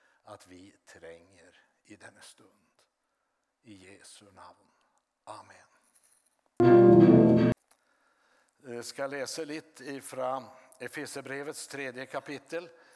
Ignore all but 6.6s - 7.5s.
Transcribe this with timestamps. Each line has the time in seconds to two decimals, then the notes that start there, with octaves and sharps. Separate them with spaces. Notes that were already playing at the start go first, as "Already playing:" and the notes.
Already playing: B2 F4
6.69 G3
6.88 E2
7.07 B2 A3
7.25 F2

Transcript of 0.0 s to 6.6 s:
att vi tränger i denna stund. I Jesu namn. Amen.